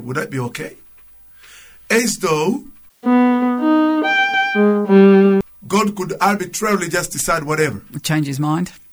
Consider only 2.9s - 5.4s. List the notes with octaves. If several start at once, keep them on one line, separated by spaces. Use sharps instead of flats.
B3
D#4
G5
G#3
G3